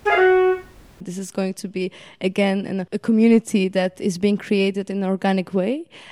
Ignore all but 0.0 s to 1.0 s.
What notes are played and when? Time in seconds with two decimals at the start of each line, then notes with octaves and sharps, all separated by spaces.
0.05 G#4
0.10 F5
0.16 F#4